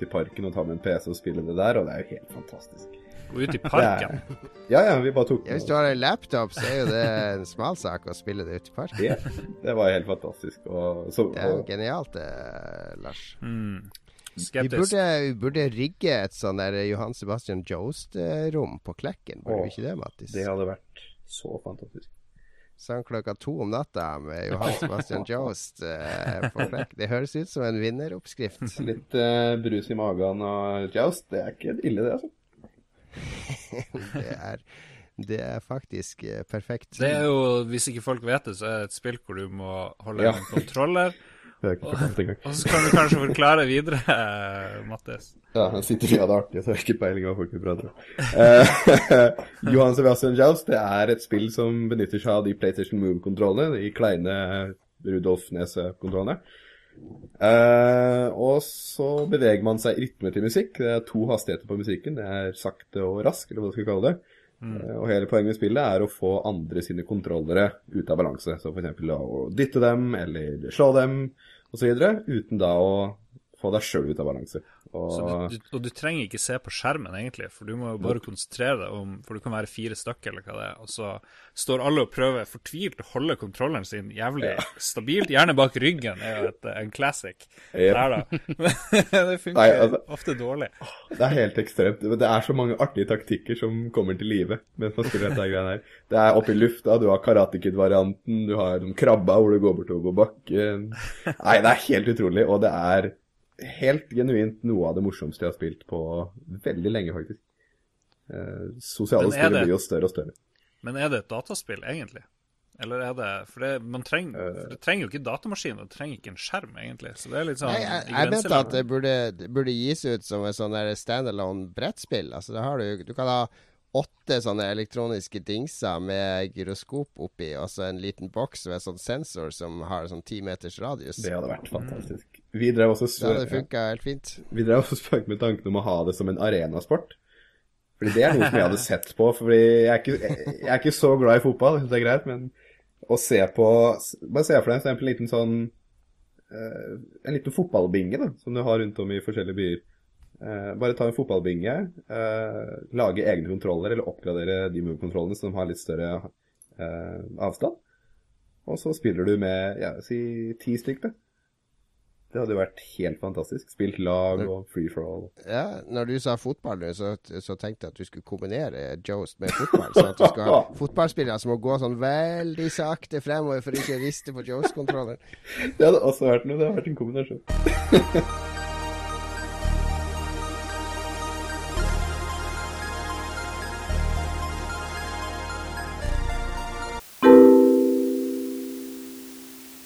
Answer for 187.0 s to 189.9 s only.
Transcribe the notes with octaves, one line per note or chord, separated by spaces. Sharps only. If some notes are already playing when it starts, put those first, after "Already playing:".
C4 E4 G4 A#4 B4 A5